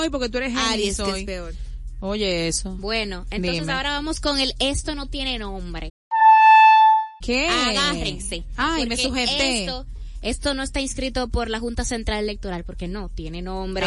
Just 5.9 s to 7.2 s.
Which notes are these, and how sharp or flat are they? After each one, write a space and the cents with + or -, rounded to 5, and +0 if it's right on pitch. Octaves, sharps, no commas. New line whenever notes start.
A5 -5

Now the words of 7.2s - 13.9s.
¿Qué? Agárrense. Ay, me sujeté. Esto, esto no está inscrito por la Junta Central Electoral porque no tiene nombre.